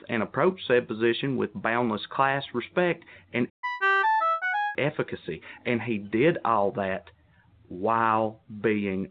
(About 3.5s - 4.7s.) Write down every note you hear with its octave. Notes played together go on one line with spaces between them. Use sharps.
B5
G4
A5
E5
F#5
G#5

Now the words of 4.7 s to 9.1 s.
efficacy. And he did all that while being